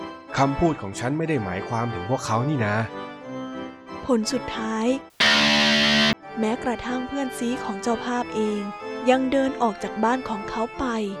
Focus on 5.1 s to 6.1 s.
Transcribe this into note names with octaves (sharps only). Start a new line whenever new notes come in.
D2